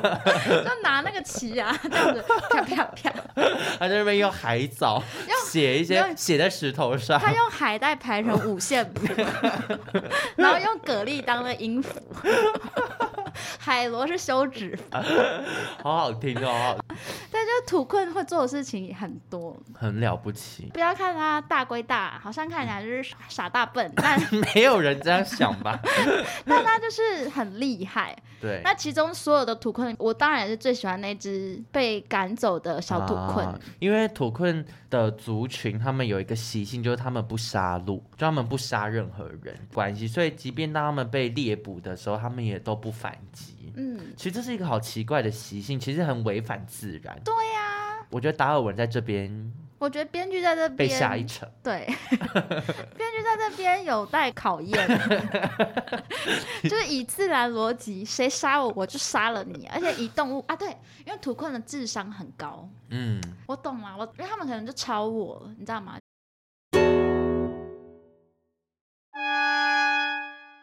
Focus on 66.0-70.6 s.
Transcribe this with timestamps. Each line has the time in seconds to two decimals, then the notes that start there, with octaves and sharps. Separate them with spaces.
66.73 E2 F#4 G#4 D#5 A5
69.15 D4 G#5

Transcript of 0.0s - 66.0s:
就拿那个旗啊，这样子啪啪啪。他在那边用海藻写一些，写在石头上。他用海带排成五线谱，然后用蛤蜊当了音符。海螺是休止 符，好好听哦。但就是土困会做的事情很多，很了不起。不要看他大归大，好像看起来就是傻大笨， 但没有人这样想吧？但他就是很厉害。对，那其中所有的土困，我当然也是最喜欢那只被赶走的小土困，啊，因为土困的族群他们有一个习性，就是他们不杀戮，就他们不杀任何人关系，所以即便当他们被猎捕的时候，他们也都不反击。嗯，其实这是一个好奇怪的习性，其实很违反自然。对呀、啊，我觉得达尔文在这边。我觉得编剧在这边被下一城，对，编剧在这边有待考验，就是以自然逻辑，谁杀我我就杀了你，而且以动物啊，对，因为土困的智商很高，嗯，我懂了，我因为他们可能就超我，你知道吗？